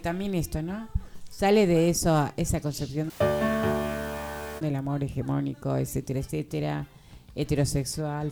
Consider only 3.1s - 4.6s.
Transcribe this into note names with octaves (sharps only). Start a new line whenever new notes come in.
D2 D5
A3
D2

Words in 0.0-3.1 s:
también esto, ¿no? Sale de eso, esa concepción